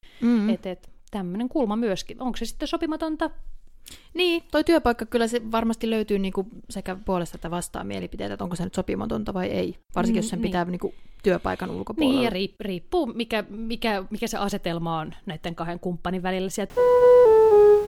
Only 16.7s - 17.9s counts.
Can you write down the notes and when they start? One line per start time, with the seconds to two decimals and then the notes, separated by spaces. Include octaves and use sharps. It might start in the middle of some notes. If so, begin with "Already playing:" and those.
16.77 B4
17.01 B4
17.25 A4
17.51 G#4